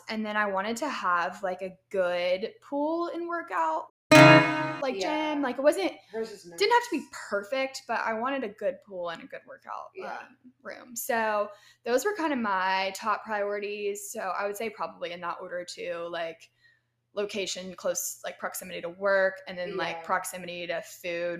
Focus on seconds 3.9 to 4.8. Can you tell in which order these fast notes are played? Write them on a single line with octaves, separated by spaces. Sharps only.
D#4 C#3 E3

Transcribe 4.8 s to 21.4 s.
like Yeah. gym. Like it wasn't nice. didn't have to be perfect, but I wanted a good pool and a good workout Yeah. um, room. So those were kind of my top priorities. So I would say probably in that order too, like location, close like proximity to work, and then Yeah. like proximity to food